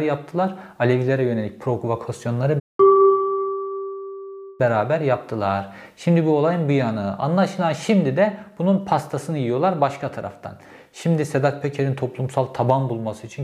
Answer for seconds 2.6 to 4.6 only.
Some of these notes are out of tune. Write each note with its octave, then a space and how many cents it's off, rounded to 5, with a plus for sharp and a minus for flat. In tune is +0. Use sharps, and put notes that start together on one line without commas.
G4 -5 D6 -25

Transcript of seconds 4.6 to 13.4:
beraber yaptılar. Şimdi bu olayın bir yanı. Anlaşılan şimdi de bunun pastasını yiyorlar başka taraftan. Şimdi Sedat Peker'in toplumsal taban bulması için